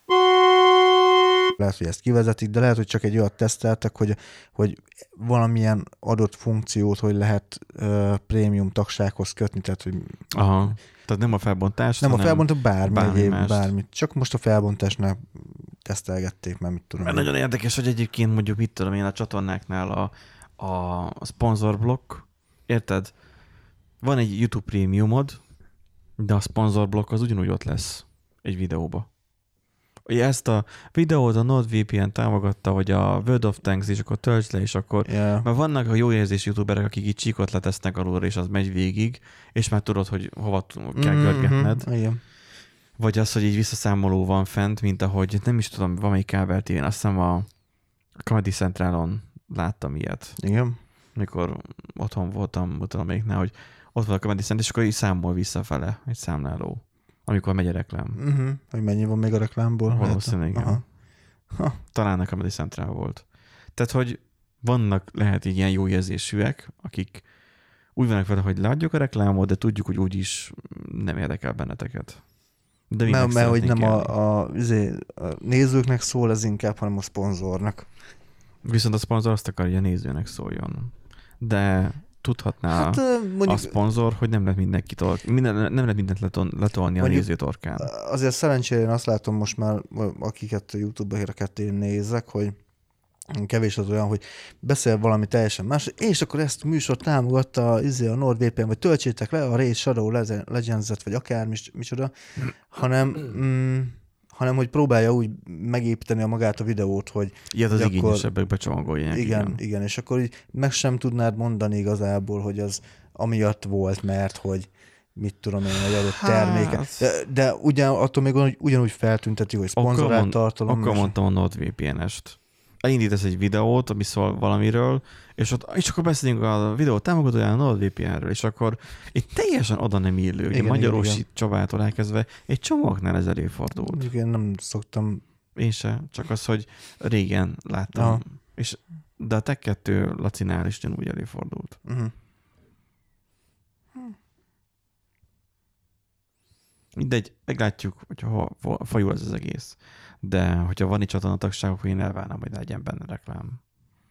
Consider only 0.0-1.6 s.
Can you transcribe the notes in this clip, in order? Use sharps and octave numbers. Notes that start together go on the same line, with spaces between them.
F#4 C6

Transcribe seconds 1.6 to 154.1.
lehet, hogy ezt kivezetik, de lehet, hogy csak egy olyat teszteltek, hogy, hogy valamilyen adott funkciót, hogy lehet uh, prémium tagsághoz kötni, tehát hogy Aha. Tehát nem a felbontás, nem a felbontó bármi, bármi egyéb, bármit. Csak most a felbontásnál tesztelgették, mert mit tudom. Mert én. nagyon érdekes, hogy egyébként mondjuk mit tudom én a csatornáknál a, a, a szponzorblokk, érted? Van egy YouTube prémiumod, de a szponzorblokk az ugyanúgy ott lesz egy videóba. Ugye ezt a videót a NordVPN támogatta, hogy a World of Tanks, és akkor töltsd le, és akkor Ja. mert vannak a jó érzés youtuberek, akik így csíkot letesznek alulra, és az megy végig, és már tudod, hogy hova kell Mhm, görgetned. Igen. Vagy az, hogy így visszaszámoló van fent, mint ahogy nem is tudom, valamelyik kábel tévén, azt hiszem a Comedy Centralon láttam ilyet, Igen. mikor otthon voltam, utána melyiknél, hogy ott van a Comedy Central, és akkor így számol visszafele egy számláló, amikor megy a reklám. Uh-huh. Hogy mennyi van még a reklámból? Valószínűleg, igen. Aha. Ha. Talán a Comedy Central volt. Tehát, hogy vannak lehet ilyen jó érzésűek, akik úgy vannak vele, hogy látjuk a reklámot, de tudjuk, hogy úgyis nem érdekel benneteket. De Mert, mert hogy nem élni. a, a, izé, a nézőknek szól ez inkább, hanem a szponzornak. Viszont a szponzor azt akarja, hogy a nézőnek szóljon. De tudhatná Hát mondjuk a szponzor, hogy nem lehet mindenki tor- minden, nem lehet mindent letol- letolni a Mondjuk- néző torkán. azért szerencsére én azt látom most már, akiket a YouTube-ba híreket én nézek, hogy kevés az olyan, hogy beszél valami teljesen más, és akkor ezt a műsort támogatta izé, a NordVPN, vagy töltsétek le a Raid Shadow Legends-et, vagy akár mis- micsoda, hanem, mm, hanem hogy próbálja úgy megépíteni a magát a videót, hogy Ilyet az akkor- igényesebbek becsomagolják. igen, igen, igen, és akkor így meg sem tudnád mondani igazából, hogy az amiatt volt, mert hogy mit tudom én, egy adott Hát. terméke. De, de ugyan, attól még ugyanúgy, ugyanúgy feltünteti, hogy szponzorált tartalom. Akkor mondtam a NordVPN-est. Elindítasz egy videót, ami szól valamiről, és, ott, és akkor beszélünk a videó támogatóján a NordVPN-ről, és akkor egy teljesen oda nem illő, ugye Igen, magyarosi igen, Csabától elkezdve, egy csomóknál ez előfordult. Én nem szoktam, Én se, csak az, hogy régen láttam. Aha. És, de a Tech 2 Lacinál is ugyanúgy előfordult. uh-huh. Mindegy, meglátjuk, hogyha hol, hol fajul ez az egész. De hogyha van egy csatornatagság, akkor én elvárnám, hogy legyen benne reklám.